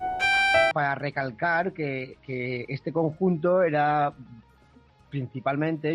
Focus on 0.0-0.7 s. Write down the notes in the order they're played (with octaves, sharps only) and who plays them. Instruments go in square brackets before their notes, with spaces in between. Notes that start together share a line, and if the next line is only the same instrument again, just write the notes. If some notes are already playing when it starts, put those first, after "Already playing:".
Already playing: [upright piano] F#5
[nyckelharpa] G5
[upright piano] E5